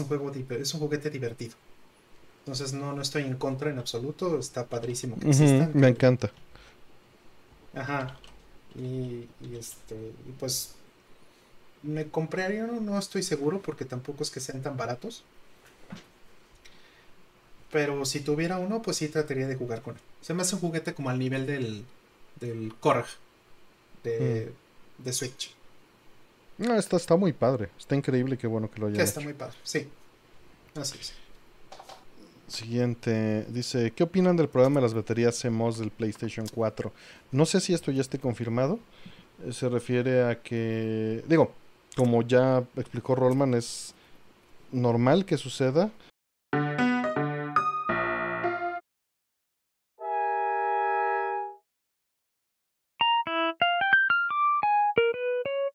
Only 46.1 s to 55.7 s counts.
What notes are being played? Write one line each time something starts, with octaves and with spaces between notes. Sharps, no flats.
D3
B3
D#5
D3
D#6
A#1
F4
G4 A#4 E5 G#5
A#5
E4
F5
G5
G6
F6
D6
G#5
A#4
B4
C#5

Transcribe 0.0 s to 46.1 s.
un juego es un juguete divertido. Entonces no, no estoy en contra en absoluto. Está padrísimo que existan. Me encanta. Ajá. Y, y este. Y pues. Me compraría, no, no estoy seguro porque tampoco es que sean tan baratos. Pero si tuviera uno, pues sí trataría de jugar con él. Se me hace un juguete como al nivel del, del Korg de, de Switch. No, está, está muy padre. Está increíble, qué bueno que lo hayan está hecho. muy padre, sí. Así es. Siguiente, dice, ¿qué opinan del programa de las baterías CMOS del PlayStation 4? No sé si esto ya esté confirmado. Eh, Se refiere a que, digo, como ya explicó Rollman, es normal que suceda